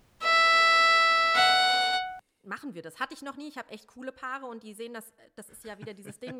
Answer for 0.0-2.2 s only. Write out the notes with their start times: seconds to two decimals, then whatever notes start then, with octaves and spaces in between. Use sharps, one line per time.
0.23 E5
1.36 F#5